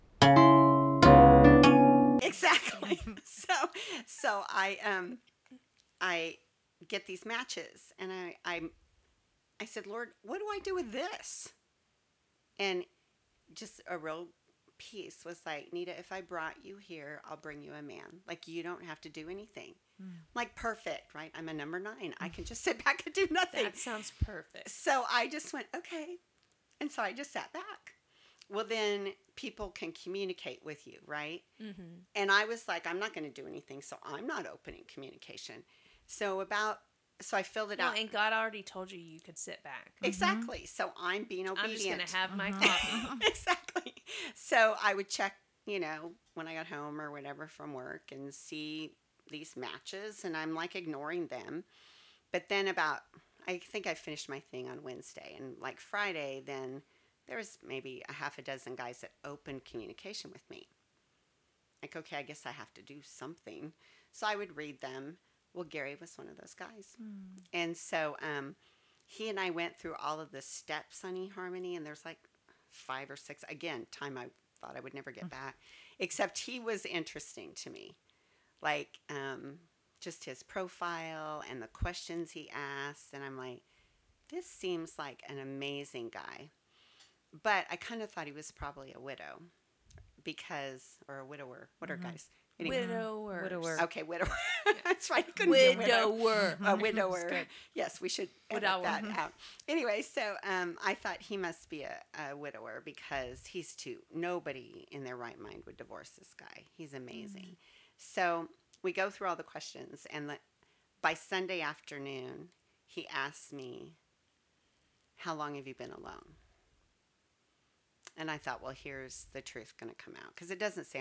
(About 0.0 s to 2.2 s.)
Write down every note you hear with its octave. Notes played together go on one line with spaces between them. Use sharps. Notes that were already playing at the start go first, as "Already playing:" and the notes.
C#3
E4 C6
C#2 B3 F4
D4
C#4 D#7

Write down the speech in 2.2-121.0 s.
Exactly. so so I um I get these matches and I I I said, "Lord, what do I do with this?" And just a real piece was like, "Nita, if I brought you here, I'll bring you a man. Like you don't have to do anything." Like perfect, right? I'm a number 9. I can just sit back and do nothing. That sounds perfect. So I just went, okay. And so I just sat back. Well, then people can communicate with you, right? Mm-hmm. And I was like, I'm not going to do anything, so I'm not opening communication. So about, so I filled it Well, out. and God already told you you could sit back. Mm-hmm. exactly. So I'm being obedient. I'm obedient. just gonna have my mm-hmm. coffee. exactly. So I would check, you know, when I got home or whatever from work and see these matches, and I'm like ignoring them. But then about, I think I finished my thing on Wednesday, and like Friday, then there was maybe a half a dozen guys that opened communication with me. Like, okay, I guess I have to do something. So I would read them. Well, Gary was one of those guys. And so um, he and I went through all of the steps on eHarmony, and there's like five or six. Again, time I thought I would never get back. Except he was interesting to me. Like, um, just his profile and the questions he asked. And I'm like, this seems like an amazing guy. But I kind of thought he was probably a widow because, or a widower. What are guys? Anyway. Widower. Widower. Okay, widower. That's right. you couldn't be a. Widower. A widower. yes, we should edit Widower. that out. Anyway, so um, I thought he must be a, a widower because he's too. Nobody in their right mind would divorce this guy. He's amazing. So we go through all the questions, and the, by Sunday afternoon, he asks me, "How long have you been alone?" And I thought, well, here's the truth going to come out because it doesn't say